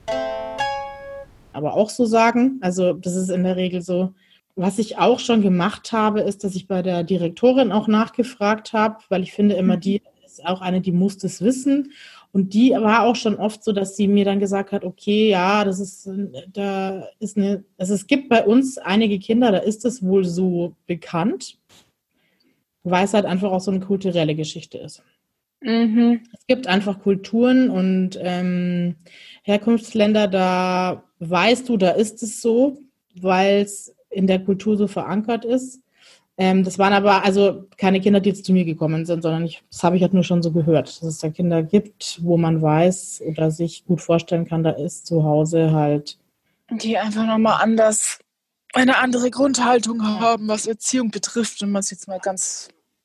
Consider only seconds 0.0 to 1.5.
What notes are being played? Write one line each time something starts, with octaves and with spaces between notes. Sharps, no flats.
A3 C4
C#5 G#5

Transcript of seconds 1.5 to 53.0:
aber auch so sagen. Also das ist in der Regel so. Was ich auch schon gemacht habe, ist, dass ich bei der Direktorin auch nachgefragt habe, weil ich finde immer, mhm. die ist auch eine, die muss das wissen. Und die war auch schon oft so, dass sie mir dann gesagt hat, okay, ja, das ist, da ist eine, also es gibt bei uns einige Kinder, da ist es wohl so bekannt, weil es halt einfach auch so eine kulturelle Geschichte ist. Mhm. Es gibt einfach Kulturen und ähm, Herkunftsländer, da weißt du, da ist es so, weil es in der Kultur so verankert ist. Ähm, das waren aber also keine Kinder, die jetzt zu mir gekommen sind, sondern ich, das habe ich halt nur schon so gehört, dass es da Kinder gibt, wo man weiß oder sich gut vorstellen kann, da ist zu Hause halt. Die einfach nochmal anders, eine andere Grundhaltung haben, was Erziehung betrifft, wenn man es jetzt mal ganz